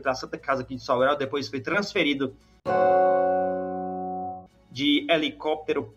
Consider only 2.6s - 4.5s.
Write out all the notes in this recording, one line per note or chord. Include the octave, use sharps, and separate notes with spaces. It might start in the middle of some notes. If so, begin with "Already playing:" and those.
F#2 F#3 C5 F#5